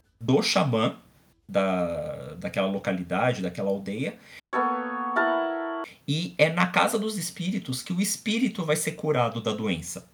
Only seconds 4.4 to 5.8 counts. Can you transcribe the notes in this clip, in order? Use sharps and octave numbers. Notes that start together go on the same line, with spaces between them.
A#3 B3 A4 C#5
E4 A#4 F#5 A5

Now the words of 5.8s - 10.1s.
e é na casa dos espíritos que o espírito vai ser curado da doença.